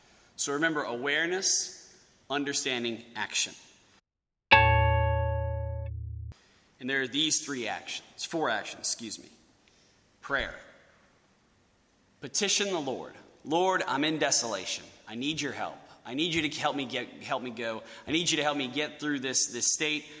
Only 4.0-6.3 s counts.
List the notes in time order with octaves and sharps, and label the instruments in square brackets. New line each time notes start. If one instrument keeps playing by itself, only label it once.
[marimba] D#2 A2 G#6 [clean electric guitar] C#5 A5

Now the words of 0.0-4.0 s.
So remember awareness, understanding, action.